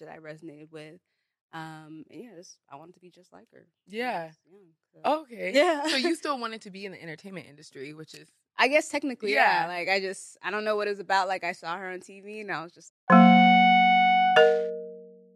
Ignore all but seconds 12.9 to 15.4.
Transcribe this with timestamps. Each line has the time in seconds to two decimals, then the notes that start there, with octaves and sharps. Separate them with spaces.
13.10 F#3 A#3 F#5
14.36 A#4 D#5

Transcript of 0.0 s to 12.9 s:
that I resonated with. Um, and yeah, just I wanted to be just like her. Yeah. young, so. Okay. Yeah. So you still wanted to be in the entertainment industry, which is I guess technically, Yeah. yeah. Like I just, I don't know what it was about. Like I saw her on TV, and I was just